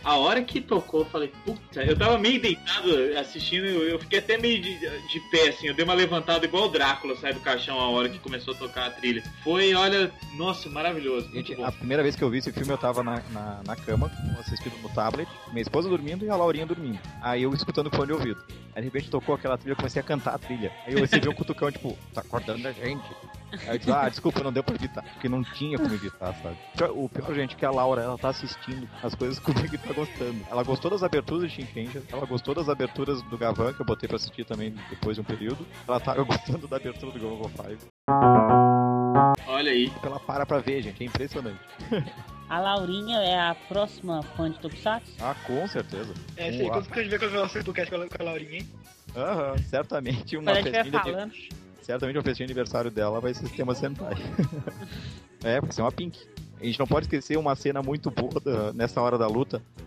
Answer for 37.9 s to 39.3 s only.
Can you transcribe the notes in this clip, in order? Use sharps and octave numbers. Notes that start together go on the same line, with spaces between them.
C#3
B2
A2
B2
C#3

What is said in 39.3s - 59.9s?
Olha aí. Ela para pra ver, gente, é impressionante. A Laurinha é a próxima fã de Tokusatsu? Ah, com certeza. É, sei, quando a gente vê quando você do cast com a, com Laurinha, hein? Aham, certamente uma festinha de, certamente uma festinha de aniversário dela vai ser tema Sentai. é, vai ser uma Pink. A gente não pode esquecer uma cena muito boa da- nessa hora da luta,